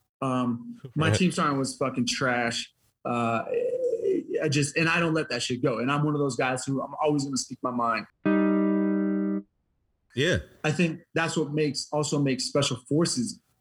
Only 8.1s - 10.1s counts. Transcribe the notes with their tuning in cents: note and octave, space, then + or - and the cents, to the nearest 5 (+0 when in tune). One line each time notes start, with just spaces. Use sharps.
G3 +0 D#4 +0